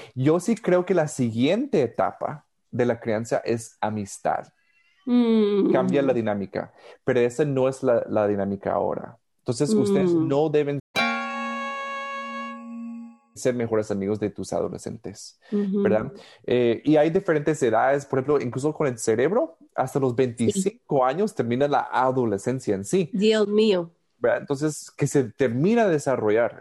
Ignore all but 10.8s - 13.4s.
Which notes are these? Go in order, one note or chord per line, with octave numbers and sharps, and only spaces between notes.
A#3 C#5 F5 G5 G#5 E7